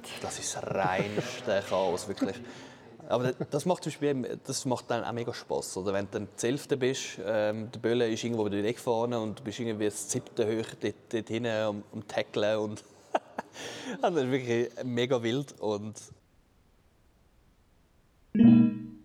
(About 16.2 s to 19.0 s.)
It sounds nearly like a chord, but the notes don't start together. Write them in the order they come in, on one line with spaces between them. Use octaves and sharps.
G#3 A#3 B2 D#4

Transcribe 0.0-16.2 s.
das ist das reinste Chaos, wirklich. Aber das macht, zum Beispiel, das macht dann auch mega Spass. Oder wenn du dann Zelfte bist, ähm, der Bölle ist irgendwo wieder weggefahren und du bist irgendwie das siebte hoch dort, dort hinten um, um Tackeln und das ist wirklich mega wild und